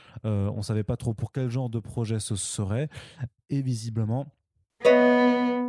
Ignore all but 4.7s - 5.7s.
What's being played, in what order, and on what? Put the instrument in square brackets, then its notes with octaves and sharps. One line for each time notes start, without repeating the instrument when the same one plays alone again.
[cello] B3 [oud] B4 C#5 D#5